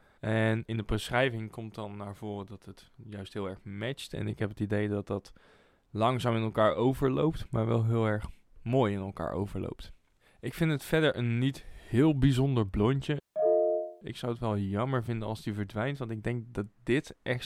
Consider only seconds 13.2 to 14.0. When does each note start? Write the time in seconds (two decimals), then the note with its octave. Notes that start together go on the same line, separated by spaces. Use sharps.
13.36 D#5
13.39 F5
13.42 A4
13.45 F4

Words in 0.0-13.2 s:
En in de beschrijving komt dan naar voren dat het juist heel erg matcht. En ik heb het idee dat dat langzaam in elkaar overloopt, maar wel heel erg mooi in elkaar overloopt. Ik vind het verder een niet heel bijzonder blondje.